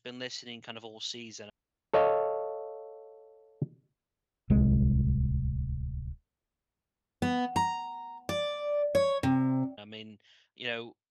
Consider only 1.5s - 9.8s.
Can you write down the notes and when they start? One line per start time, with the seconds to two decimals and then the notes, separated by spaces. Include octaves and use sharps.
1.94 A4 C#5 D#5 F5
4.50 D1 C2 G#3
7.22 B3
7.56 A#5
8.29 D5
8.95 C#5
9.23 C3